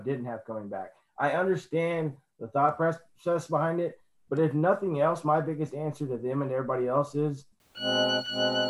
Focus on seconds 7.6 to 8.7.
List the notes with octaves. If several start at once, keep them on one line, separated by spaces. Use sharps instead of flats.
B2 G#3 C4 F#6
B2 G#3 C4 F#6